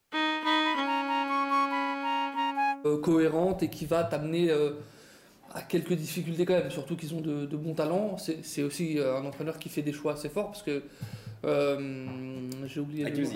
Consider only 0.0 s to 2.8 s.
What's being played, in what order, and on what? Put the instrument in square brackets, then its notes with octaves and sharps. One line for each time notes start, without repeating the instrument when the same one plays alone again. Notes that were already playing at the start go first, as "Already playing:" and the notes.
[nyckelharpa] D#4
[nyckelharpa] D#4 [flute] B5
[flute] B5
[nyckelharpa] C#4
[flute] A#5
A#5
C#6
C#6
B5
A#5
[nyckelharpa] C#4 [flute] A#5
[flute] G#5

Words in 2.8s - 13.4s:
cohérente et qui va t'amener à quelques difficultés quand même, surtout qu'ils ont de, de bons talents. C'est c'est aussi euh, un entraîneur qui fait des choix assez forts parce que euh, j'ai oublié. Ziyech.